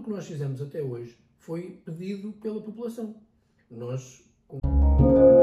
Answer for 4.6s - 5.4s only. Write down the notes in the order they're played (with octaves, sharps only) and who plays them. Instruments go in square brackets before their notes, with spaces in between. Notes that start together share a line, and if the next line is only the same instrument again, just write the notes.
[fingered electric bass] C#2 [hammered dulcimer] C#3
[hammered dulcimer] D#3
[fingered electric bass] C#3 A#3 C#4 [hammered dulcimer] F3
[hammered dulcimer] F3
G#2 G#3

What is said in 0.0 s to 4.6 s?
o que nós fizemos até hoje foi pedido pela população. Nós,